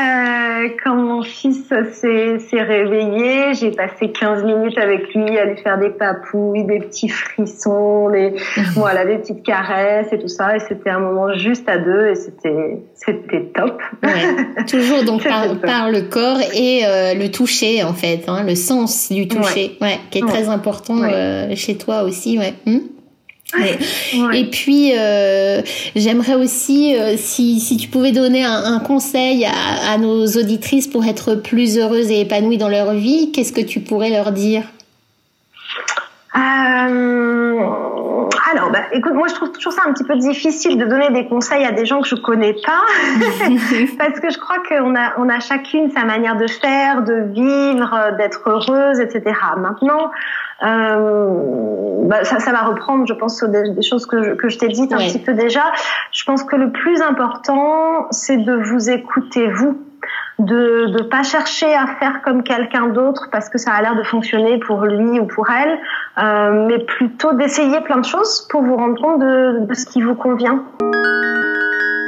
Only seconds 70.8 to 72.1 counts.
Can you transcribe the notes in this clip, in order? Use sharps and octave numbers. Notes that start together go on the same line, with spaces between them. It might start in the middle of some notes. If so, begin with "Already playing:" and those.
Already playing: A#3 D#4 G#4
G#6
F#6
A#6
F#6
A#3 D#4 G#4 G#6
G#6
F#6
A#6
G#6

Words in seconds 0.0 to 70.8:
euh, quand mon fils s'est, s'est réveillé, j'ai passé 15 minutes avec lui à lui faire des papouilles, des petits frissons, des, voilà, des petites caresses et tout ça. Et c'était un moment juste à deux et c'était, c'était top. Ouais. Toujours donc par, par, le corps et le toucher en fait, hein, le sens du toucher, ouais, qui est très important chez toi aussi. Hmm et puis, euh, j'aimerais aussi, euh, si, si, tu pouvais donner un, conseil à, à, nos auditrices pour être plus heureuses et épanouies dans leur vie, qu'est-ce que tu pourrais leur dire? Euh, alors, bah, écoute, moi je trouve toujours ça un petit peu difficile de donner des conseils à des gens que je connais pas, parce que je crois qu'on a, on a chacune sa manière de faire, de vivre, d'être heureuse, etc. Maintenant, euh, bah, ça, ça va reprendre, je pense, des, choses que je, que je t'ai dites un petit peu déjà. Je pense que le plus important, c'est de vous écouter vous de ne pas chercher à faire comme quelqu'un d'autre parce que ça a l'air de fonctionner pour lui ou pour elle, euh, mais plutôt d'essayer plein de choses pour vous rendre compte de, de ce qui vous convient.